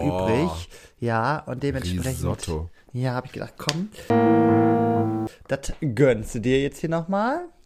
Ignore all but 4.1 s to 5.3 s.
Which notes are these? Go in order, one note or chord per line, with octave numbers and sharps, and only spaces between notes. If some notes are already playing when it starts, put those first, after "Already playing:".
Already playing: A2 A#3
E3
A2
A2
A2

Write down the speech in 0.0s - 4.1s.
Oh. übrig. Ja, und dementsprechend. Risotto. Ja, habe ich gedacht, komm,